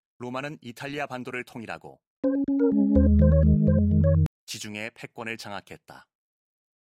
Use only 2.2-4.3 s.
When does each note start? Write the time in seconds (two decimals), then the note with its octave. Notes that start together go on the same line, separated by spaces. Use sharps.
2.24 C#4 C5
2.48 C#4
2.60 A#4
2.72 G#3
2.95 D#2 C5
3.19 D#3 C5
3.32 C#5
3.43 G#3
3.67 F2 C5
3.91 D#3
4.04 C#5